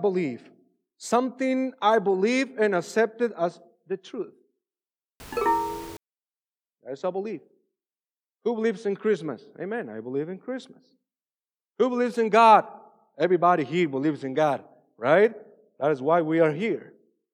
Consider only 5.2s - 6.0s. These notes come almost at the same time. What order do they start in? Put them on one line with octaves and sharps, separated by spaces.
D#4 A#4 G#4 E4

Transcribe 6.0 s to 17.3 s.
That's a belief. Who believes in Christmas? Amen. I believe in Christmas. Who believes in God? Everybody here believes in God, right? That is why we are here.